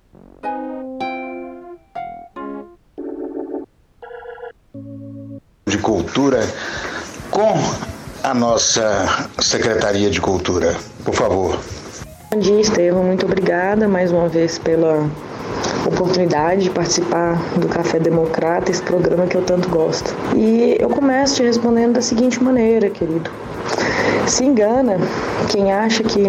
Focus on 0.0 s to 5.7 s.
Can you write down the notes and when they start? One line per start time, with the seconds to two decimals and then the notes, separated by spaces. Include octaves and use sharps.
0.13 F#1
0.43 C4 D#4 B4 D#5 G#5
1.00 E4 F4 G5
1.95 E1 F5 F#5
2.36 G#3 C#4 F4
2.98 C#4 D4 E4 F#4 G4 A4
4.02 A#4 B4 F5 F#5 G#5
4.74 A2 C#4